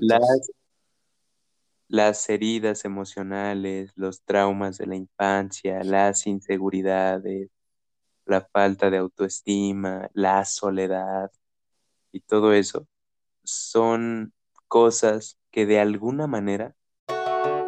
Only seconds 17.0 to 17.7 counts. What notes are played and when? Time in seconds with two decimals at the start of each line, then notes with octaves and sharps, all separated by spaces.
17.09 A3 F#4
17.26 A3
17.44 D3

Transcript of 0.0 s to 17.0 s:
Las, las heridas emocionales, los traumas de la infancia, las inseguridades, la falta de autoestima, la soledad y todo eso son cosas que de alguna manera